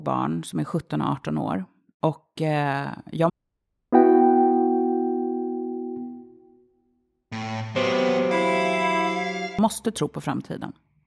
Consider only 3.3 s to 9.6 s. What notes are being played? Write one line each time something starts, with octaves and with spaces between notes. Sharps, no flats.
B3 E4 F#4 G5
A2
F#3 B3 G4 C5
E4 F5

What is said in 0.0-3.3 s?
barn som är 17 och 18 år. Och eh, jag